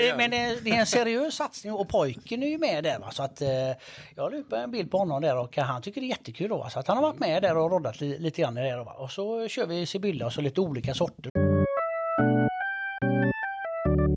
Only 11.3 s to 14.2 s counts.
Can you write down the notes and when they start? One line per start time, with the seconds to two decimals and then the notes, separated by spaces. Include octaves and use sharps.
11.35 F#2 D3 G3 C#5
11.77 E5
12.18 B2 A3 D4 F#5
12.60 G5
13.02 B2 G3 C#4 G5
13.23 A5
13.43 G5
13.64 E5
13.85 D2 D3 F#3 D5
13.98 D5